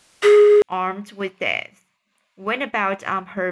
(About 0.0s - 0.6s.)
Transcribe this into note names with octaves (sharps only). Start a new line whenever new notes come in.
G#4